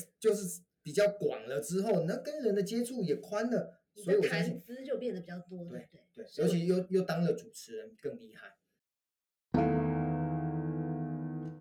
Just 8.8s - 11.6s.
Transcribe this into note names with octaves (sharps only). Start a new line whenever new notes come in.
E2 D#3 E3 A3 F5